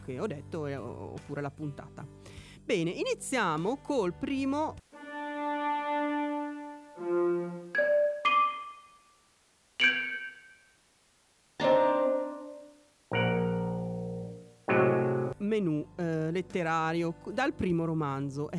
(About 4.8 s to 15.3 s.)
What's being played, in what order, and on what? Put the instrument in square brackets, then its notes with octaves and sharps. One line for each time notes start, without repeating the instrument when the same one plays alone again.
[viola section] D4
F3
[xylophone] D5 G#6
D6 C7 D#7 G7
G6 G#6 C#7 D7 F7 F#7
[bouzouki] C4 D#4 A#5 [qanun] D4 A5
[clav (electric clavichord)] A#1 A#4 F#5
A2 C3 F#3 G#3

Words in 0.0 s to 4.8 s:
che ho detto eh, oppure la puntata. Bene, iniziamo col primo